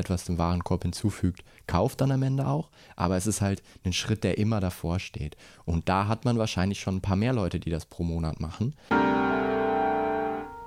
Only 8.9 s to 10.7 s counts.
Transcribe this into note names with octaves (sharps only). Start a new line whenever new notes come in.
D2 C3 G3 A#4 G5
A3